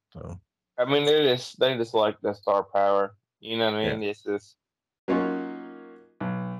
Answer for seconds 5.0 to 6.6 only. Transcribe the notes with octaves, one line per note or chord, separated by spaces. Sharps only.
F#3 A#3 C#4 D#4 F4
B1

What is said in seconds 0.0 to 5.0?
So, I mean, they just they just like the star power. You know what I mean? It's just